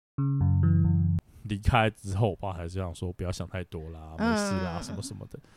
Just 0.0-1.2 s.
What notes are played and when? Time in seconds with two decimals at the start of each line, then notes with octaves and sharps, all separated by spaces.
0.18 C#3
0.41 F#2
0.63 E3
0.84 F#2